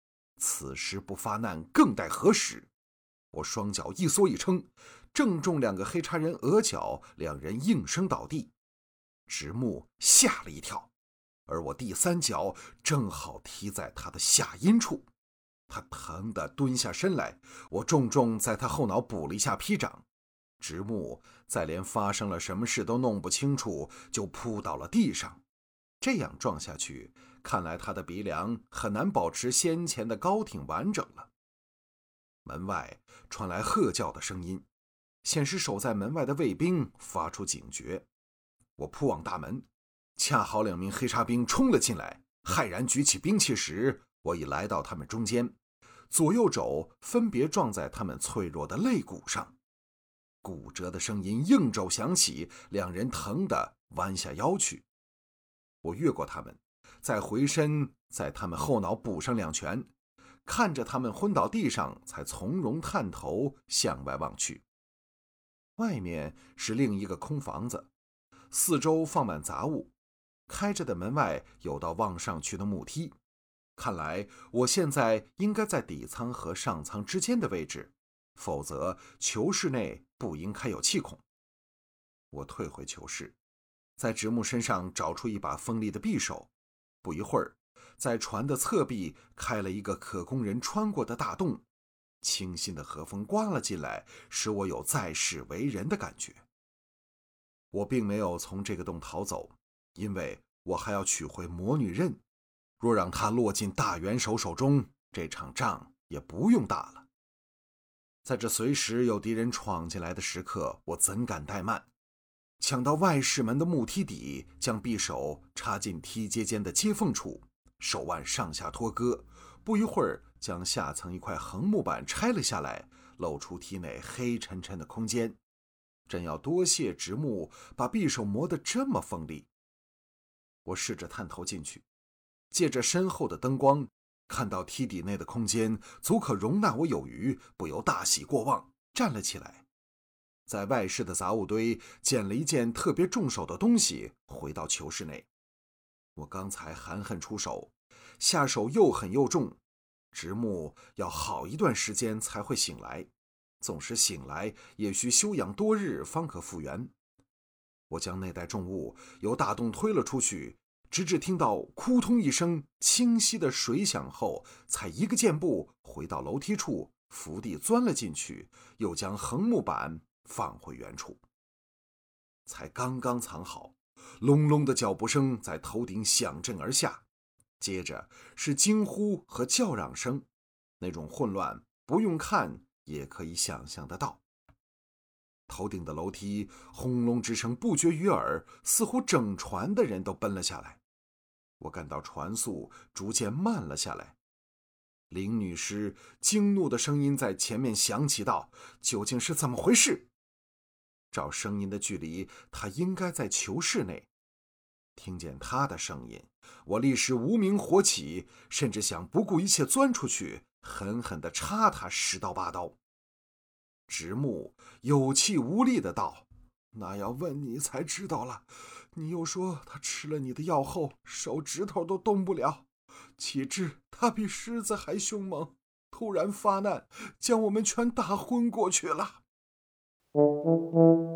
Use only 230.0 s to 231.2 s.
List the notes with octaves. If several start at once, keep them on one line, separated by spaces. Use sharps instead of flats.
D3
E3
E3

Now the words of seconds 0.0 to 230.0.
此时不发难，更待何时？我双脚一缩一撑，正中两个黑叉人额角，两人应声倒地。直木吓了一跳，而我第三脚正好踢在他的下阴处，他疼得蹲下身来。我重重在他后脑补了一下劈掌，直木再连发生了什么事都弄不清楚，就扑倒了地上。这样撞下去，看来他的鼻梁很难保持先前的高挺完整了。门外传来喝叫的声音，显示守在门外的卫兵发出警觉。我扑往大门，恰好两名黑叉兵冲了进来，骇然举起兵器时，我已来到他们中间，左右肘分别撞在他们脆弱的肋骨上，骨折的声音应肘响起，两人疼得弯下腰去。我越过他们，再回身在他们后脑补上两拳，看着他们昏倒地上，才从容探头向外望去。外面是另一个空房子，四周放满杂物，开着的门外有道望上去的木梯。看来我现在应该在底舱和上舱之间的位置，否则囚室内不应该有气孔。我退回囚室。在直木身上找出一把锋利的匕首，不一会儿，在船的侧壁开了一个可供人穿过的大洞，清新的和风刮了进来，使我有在世为人的感觉。我并没有从这个洞逃走，因为我还要取回魔女刃。若让它落进大元首手中，这场仗也不用打了。在这随时有敌人闯进来的时刻，我怎敢怠慢？抢到外室门的木梯底，将匕首插进梯阶间的接缝处，手腕上下脱割。不一会儿，将下层一块横木板拆了下来，露出梯内黑沉沉的空间。真要多谢直木把匕首磨得这么锋利。我试着探头进去，借着身后的灯光，看到梯底内的空间足可容纳我有余，不由大喜过望，站了起来。在外室的杂物堆捡了一件特别重手的东西，回到囚室内。我刚才含恨出手，下手又狠又重，直木要好一段时间才会醒来。纵使醒来，也需休养多日方可复原。我将那袋重物由大洞推了出去，直至听到“扑通”一声清晰的水响后，才一个箭步回到楼梯处，伏地钻了进去，又将横木板。放回原处，才刚刚藏好，隆隆的脚步声在头顶响震而下，接着是惊呼和叫嚷声，那种混乱不用看也可以想象得到。头顶的楼梯轰隆之声不绝于耳，似乎整船的人都奔了下来。我感到船速逐渐慢了下来。林女士惊怒的声音在前面响起道：“究竟是怎么回事？”照声音的距离，他应该在囚室内。听见他的声音，我立时无名火起，甚至想不顾一切钻出去，狠狠地插他十刀八刀。直木有气无力的道：“那要问你才知道了。你又说他吃了你的药后，手指头都动不了，岂知他比狮子还凶猛，突然发难，将我们全打昏过去了。”